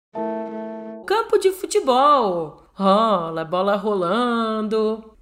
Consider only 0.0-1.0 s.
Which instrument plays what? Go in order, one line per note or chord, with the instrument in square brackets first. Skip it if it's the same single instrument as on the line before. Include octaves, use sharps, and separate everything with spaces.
[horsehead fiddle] A3 [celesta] E4 A#4 E5 A5
[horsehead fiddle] A3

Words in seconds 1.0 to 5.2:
campo de futebol. Rola, bola rolando,